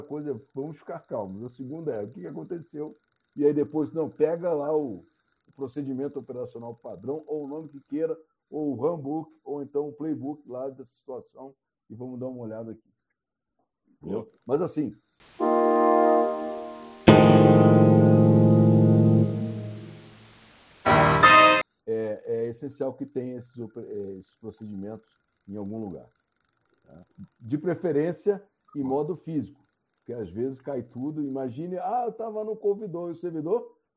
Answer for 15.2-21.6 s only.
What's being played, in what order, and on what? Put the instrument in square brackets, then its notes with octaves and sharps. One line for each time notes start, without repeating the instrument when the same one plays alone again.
[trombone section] A#3 D#4 F4 G4
[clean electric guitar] A2 D#3 F3 G#3
[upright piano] A#1 D#2 [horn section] G3 E4
[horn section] D#4 C5 [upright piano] D#6 A6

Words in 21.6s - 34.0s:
é, é essencial que tenha esses, é, esses, procedimentos em algum lugar. Tá? De preferência em modo físico, porque às vezes cai tudo. Imagine, ah, eu estava no convidor, e o servidor,